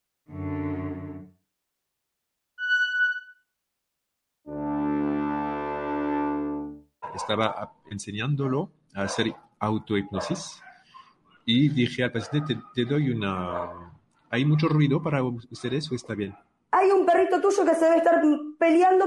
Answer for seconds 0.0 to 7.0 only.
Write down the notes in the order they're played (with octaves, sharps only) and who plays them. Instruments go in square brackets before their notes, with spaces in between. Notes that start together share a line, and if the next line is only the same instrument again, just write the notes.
[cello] F#2 D3
[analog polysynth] F#6
[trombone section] D2 D4